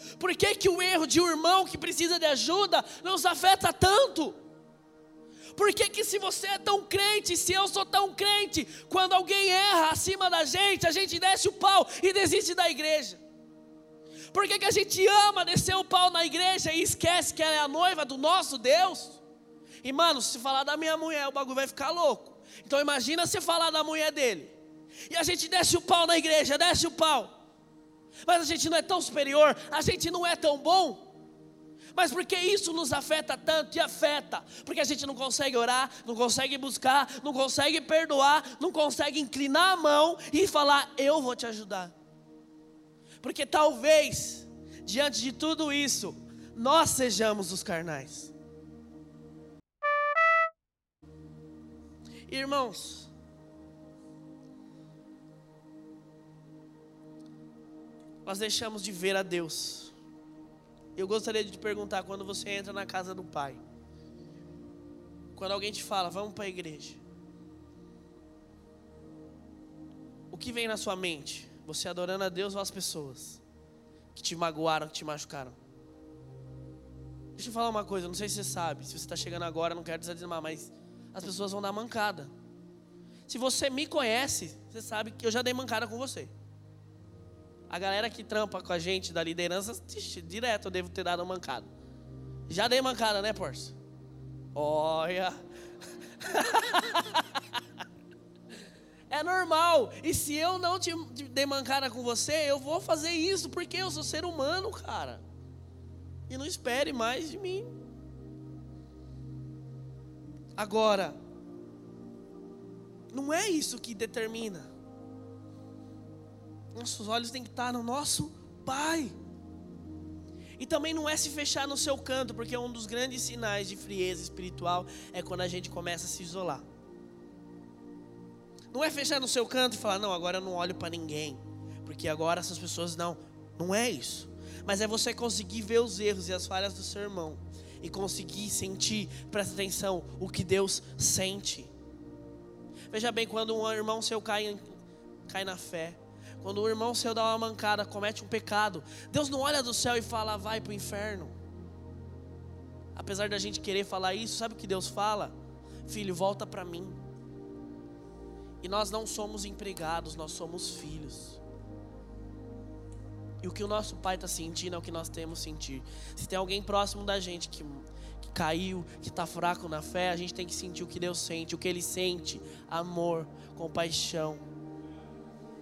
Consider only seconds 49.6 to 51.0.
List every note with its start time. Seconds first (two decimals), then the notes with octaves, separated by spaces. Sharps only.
49.84 D5
50.15 E5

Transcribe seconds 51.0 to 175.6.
Irmãos, nós deixamos de ver a Deus. Eu gostaria de te perguntar quando você entra na casa do Pai, quando alguém te fala, vamos para a igreja, o que vem na sua mente? Você adorando a Deus ou as pessoas que te magoaram, que te machucaram? Deixa eu falar uma coisa, não sei se você sabe, se você está chegando agora, não quero desanimar, mas as pessoas vão dar mancada. Se você me conhece, você sabe que eu já dei mancada com você. A galera que trampa com a gente da liderança, direto eu devo ter dado mancada. Já dei mancada, né, Porça? Olha. é normal. E se eu não te dei mancada com você, eu vou fazer isso porque eu sou ser humano, cara. E não espere mais de mim. Agora, não é isso que determina. Nossos olhos têm que estar no nosso Pai. E também não é se fechar no seu canto, porque um dos grandes sinais de frieza espiritual é quando a gente começa a se isolar. Não é fechar no seu canto e falar, não, agora eu não olho para ninguém, porque agora essas pessoas não. Não é isso. Mas é você conseguir ver os erros e as falhas do seu irmão e conseguir sentir, presta atenção, o que Deus sente. Veja bem, quando um irmão seu cai, cai na fé, quando o irmão seu dá uma mancada, comete um pecado, Deus não olha do céu e fala, vai para o inferno. Apesar da gente querer falar isso, sabe o que Deus fala? Filho, volta para mim. E nós não somos empregados, nós somos filhos. E o que o nosso pai está sentindo é o que nós temos sentir. Se tem alguém próximo da gente que, que caiu, que está fraco na fé, a gente tem que sentir o que Deus sente, o que Ele sente: amor, compaixão.